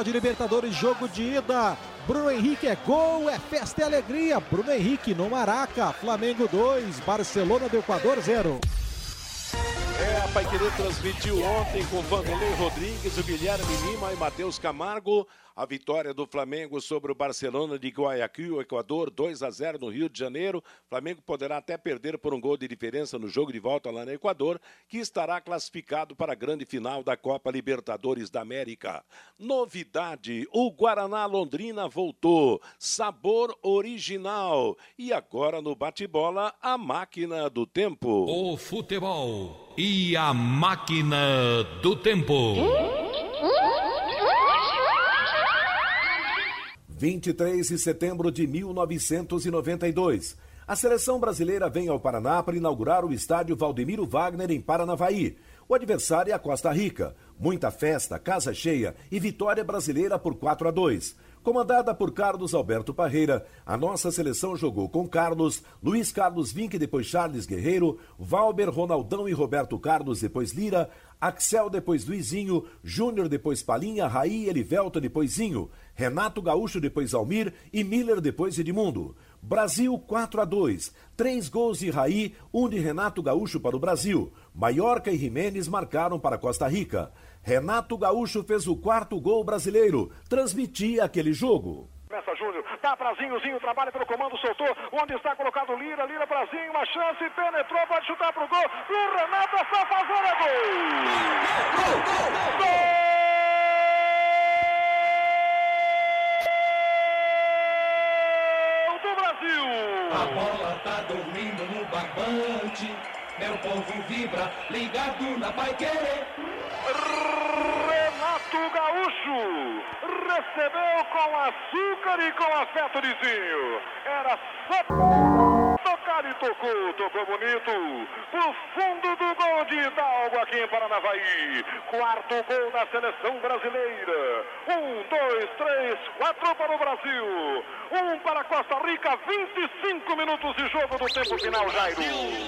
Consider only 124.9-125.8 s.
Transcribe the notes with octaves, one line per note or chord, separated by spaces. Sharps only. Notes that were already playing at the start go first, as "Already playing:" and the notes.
Already playing: D#2
F#3 F#5
D3 G#5
A#5
A#3
B5
A#3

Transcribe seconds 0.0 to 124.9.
de Libertadores, jogo de ida. Bruno Henrique é gol, é festa e alegria. Bruno Henrique no Maraca, Flamengo 2, Barcelona do Equador 0. É, a Paiquerê transmitiu ontem com Vanderlei Rodrigues, o Guilherme Lima e Matheus Camargo a vitória do Flamengo sobre o Barcelona de Guayaquil, Equador, 2 a 0 no Rio de Janeiro. Flamengo poderá até perder por um gol de diferença no jogo de volta lá no Equador, que estará classificado para a grande final da Copa Libertadores da América. Novidade: o Guaraná Londrina voltou, sabor original. E agora no bate-bola, a máquina do tempo. O futebol e a máquina do tempo. 23 de setembro de 1992. A seleção brasileira vem ao Paraná para inaugurar o estádio Valdemiro Wagner em Paranavaí. O adversário é a Costa Rica. Muita festa, casa cheia e vitória brasileira por 4 a 2. Comandada por Carlos Alberto Parreira, a nossa seleção jogou com Carlos, Luiz Carlos Vinck, depois Charles Guerreiro, Valber, Ronaldão e Roberto Carlos, depois Lira, Axel, depois Luizinho, Júnior, depois Palinha, Raí, Elivelto, depois Zinho, Renato Gaúcho, depois Almir e Miller, depois Edmundo. Brasil 4 a 2. Três gols de Raí, um de Renato Gaúcho para o Brasil. Maiorca e Jimenez marcaram para Costa Rica. Renato Gaúcho fez o quarto gol brasileiro. Transmitia aquele jogo. Começa Júnior. Dá Brazinho, Zinho trabalha pelo comando, soltou. Onde está colocado Lira, Lira, Brazinho, uma chance, penetrou, pode chutar pro gol. O Renato só fazer é gol! Gol! Gol! gol! A bola tá dormindo no barbante. Meu povo vibra, ligado na Pai Querer. Renato Gaúcho recebeu com açúcar e com afeto Lizinho. Era só